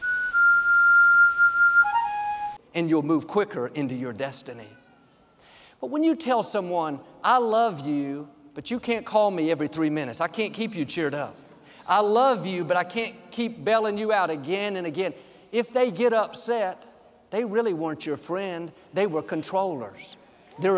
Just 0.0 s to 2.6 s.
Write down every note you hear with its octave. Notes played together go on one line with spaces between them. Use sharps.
F#6
F6
F6
G#5
A#5
G#5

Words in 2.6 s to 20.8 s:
and you'll move quicker into your destiny. But when you tell someone, I love you, but you can't call me every three minutes, I can't keep you cheered up. I love you, but I can't keep bailing you out again and again. If they get upset, they really weren't your friend, they were controllers. They're